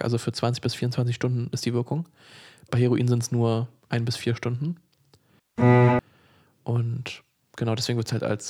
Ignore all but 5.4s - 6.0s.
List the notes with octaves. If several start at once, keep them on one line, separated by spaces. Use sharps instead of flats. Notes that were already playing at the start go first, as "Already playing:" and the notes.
B2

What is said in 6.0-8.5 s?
Und genau deswegen wird es halt als